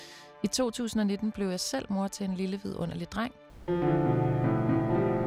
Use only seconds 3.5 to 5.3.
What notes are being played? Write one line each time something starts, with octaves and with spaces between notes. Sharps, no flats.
F3
D3
E3
B2
A2
A2
F3
G3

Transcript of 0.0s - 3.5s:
I 2019 blev jeg selv mor til en lille vidunderlig dreng.